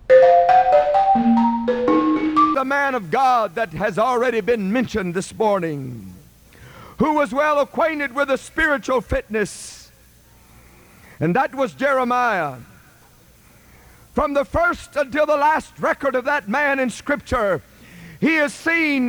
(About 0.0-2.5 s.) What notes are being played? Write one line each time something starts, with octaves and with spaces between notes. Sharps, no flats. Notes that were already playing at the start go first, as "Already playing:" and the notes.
C5
F5
F#5
D5
G5
A#3
A#5
B4
D#4
D#4
D6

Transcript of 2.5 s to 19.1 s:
a man of God that has already been mentioned this morning who was well acquainted with the spiritual fitness, and that was Jeremiah. From the first until the last record of that man in Scripture, he is seen